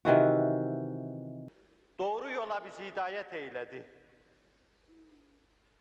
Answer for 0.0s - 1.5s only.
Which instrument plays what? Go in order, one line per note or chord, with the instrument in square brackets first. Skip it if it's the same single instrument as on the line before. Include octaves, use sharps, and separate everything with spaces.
[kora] C3 D#3 E3 F#4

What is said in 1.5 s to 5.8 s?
Doğru yola bizi hidayet eyledi.